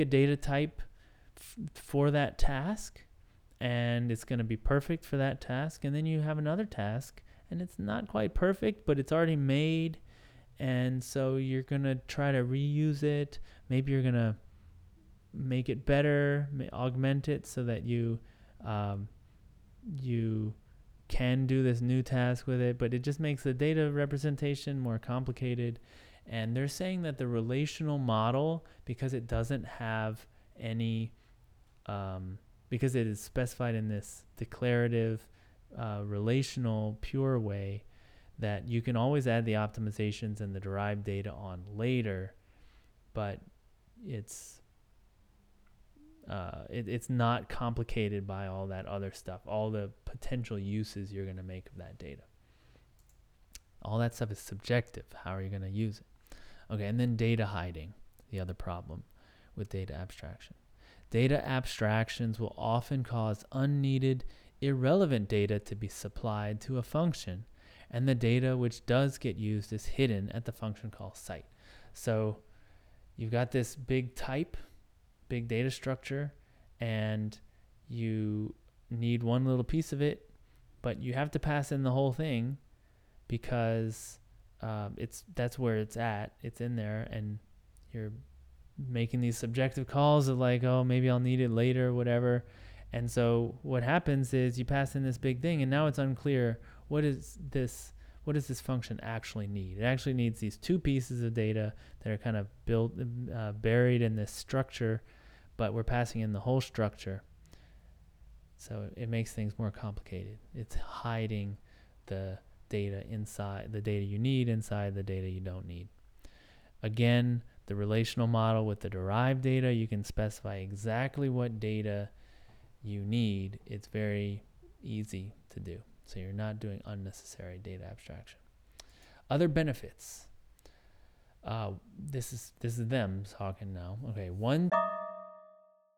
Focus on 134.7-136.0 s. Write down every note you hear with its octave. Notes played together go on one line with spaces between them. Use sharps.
D#5 E5 A#5 D6 D#6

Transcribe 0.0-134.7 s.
a data type f- for that task, and it's going to be perfect for that task. And then you have another task, and it's not quite perfect, but it's already made. And so you're going to try to reuse it. Maybe you're going to make it better, augment it so that you um, you can do this new task with it, but it just makes the data representation more complicated. And they're saying that the relational model, because it doesn't have any, um, because it is specified in this declarative, uh, relational, pure way, that you can always add the optimizations and the derived data on later, but it's uh, it, it's not complicated by all that other stuff, all the potential uses you're going to make of that data. All that stuff is subjective. How are you going to use it? Okay, and then data hiding, the other problem with data abstraction. Data abstractions will often cause unneeded, irrelevant data to be supplied to a function, and the data which does get used is hidden at the function call site. So you've got this big type big data structure and you need one little piece of it, but you have to pass in the whole thing because um, it's that's where it's at. It's in there, and you're making these subjective calls of like, oh, maybe I'll need it later, whatever. And so what happens is you pass in this big thing, and now it's unclear what is this what does this function actually need? It actually needs these two pieces of data that are kind of built, uh, buried in this structure, but we're passing in the whole structure. So it makes things more complicated. It's hiding the data inside, the data you need inside the data you don't need. Again, the relational model with the derived data, you can specify exactly what data you need. It's very easy to do. So you're not doing unnecessary data abstraction. Other benefits. Uh, this is this is them talking now. Okay, one